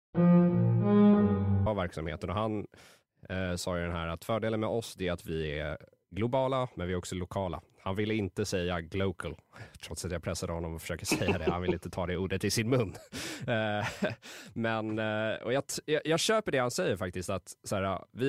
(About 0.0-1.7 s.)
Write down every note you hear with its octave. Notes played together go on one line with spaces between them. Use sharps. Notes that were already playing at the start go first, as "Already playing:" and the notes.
F3
A#2
G#3
G2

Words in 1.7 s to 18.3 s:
av verksamheten och han eh, sa ju den här att fördelen med oss är att vi är globala, men vi är också lokala. Han ville inte säga global, trots att jag pressade honom och försöker säga det. Han ville inte ta det ordet i sin mun. Eh, men eh, och jag, jag, jag, köper det han säger faktiskt, att så här, vi